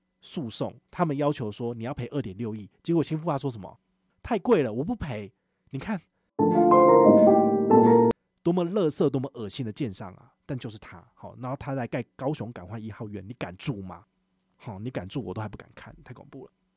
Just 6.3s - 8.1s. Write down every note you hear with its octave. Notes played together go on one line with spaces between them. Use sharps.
D3 F3 A3 A4 A5
F4 F5
C5 C6
A#4 A#5
A2 G3 A#3 D#4 D#5
G4 G5
A#2 G3 A#3 A4 A5
A#4 A#5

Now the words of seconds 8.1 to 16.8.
多么垃圾，多么恶心的建商啊！但就是他，好，然后他在盖高雄港湾一号院，你敢住吗？好，你敢住我都还不敢看，太恐怖了。